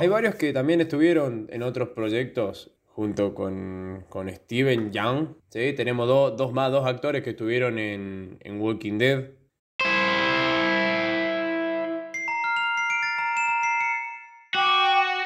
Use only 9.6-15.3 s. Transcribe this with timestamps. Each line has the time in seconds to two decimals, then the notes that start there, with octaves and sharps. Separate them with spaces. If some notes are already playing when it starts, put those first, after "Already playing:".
9.81 E4 C5
12.14 C7
12.28 A#5
12.44 F6
12.57 F7
12.77 C7
12.90 D7
13.03 A6
13.18 A#5
13.37 E7
13.48 A#5
13.63 C7
13.80 C#7
14.55 F#4 G5 D6